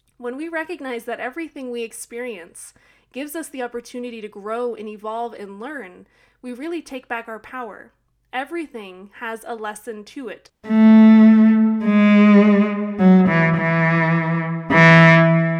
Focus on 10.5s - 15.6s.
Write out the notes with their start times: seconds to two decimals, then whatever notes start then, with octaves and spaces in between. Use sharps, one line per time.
10.68 A3
11.85 G#3
12.99 F#3
13.28 E3
13.57 E3
14.72 E3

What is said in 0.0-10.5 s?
When we recognize that everything we experience gives us the opportunity to grow and evolve and learn, we really take back our power. Everything has a lesson to it.